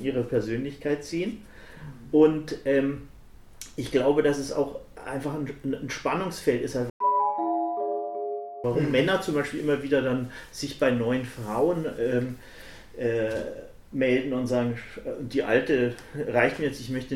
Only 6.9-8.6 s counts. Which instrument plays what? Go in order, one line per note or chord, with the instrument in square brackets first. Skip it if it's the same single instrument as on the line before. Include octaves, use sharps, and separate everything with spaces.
[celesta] G#4 D5 B5
G#5
E4 F5
G#4 D5
G#4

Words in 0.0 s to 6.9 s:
ihrer Persönlichkeit ziehen. Und ähm, ich glaube, dass es auch einfach ein, ein Spannungsfeld ist, halt,